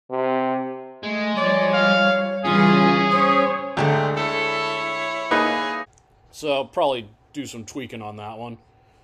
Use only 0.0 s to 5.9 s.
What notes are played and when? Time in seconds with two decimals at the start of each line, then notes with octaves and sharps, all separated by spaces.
0.11 C3
1.03 G#3 A3
1.37 F3 G3 C#5 D5
1.73 F5
2.44 C#3 E3 G3 C#4 F4 G#4
3.11 C5 C#5 D#6
3.77 D2 D3 G#3 A3 G4 A#5
4.17 E4 A4 C#5
5.31 A#3 D#4 G#4 B4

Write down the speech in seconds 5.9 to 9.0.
So I'll probably do some tweaking on that one.